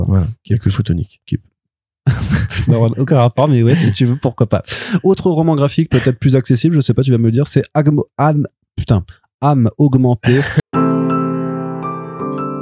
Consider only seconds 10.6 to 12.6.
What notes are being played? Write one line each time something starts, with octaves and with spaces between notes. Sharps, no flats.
C3 E3 A3 C4 E6
E6
D6
D3 G3 C4 D6
E6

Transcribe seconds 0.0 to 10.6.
Voilà. Il y a que photonique. Ça n'a aucun rapport, mais ouais, si tu veux, pourquoi pas. Autre roman graphique peut-être plus accessible, je sais pas, tu vas me le dire, c'est Agmo- âme putain âme augmentée